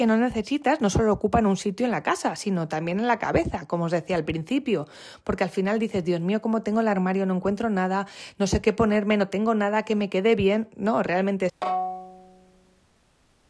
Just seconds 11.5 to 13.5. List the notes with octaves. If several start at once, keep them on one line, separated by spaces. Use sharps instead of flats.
F#3 F#4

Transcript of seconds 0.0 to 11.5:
que no necesitas no solo ocupan un sitio en la casa, sino también en la cabeza, como os decía al principio, porque al final dices, Dios mío, ¿cómo tengo el armario? No encuentro nada, no sé qué ponerme, no tengo nada que me quede bien. No, realmente